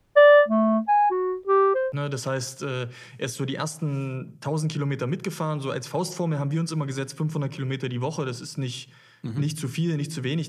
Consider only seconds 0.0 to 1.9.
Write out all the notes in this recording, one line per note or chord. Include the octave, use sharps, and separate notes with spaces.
D5
A3
G#5
F#4
G4
C5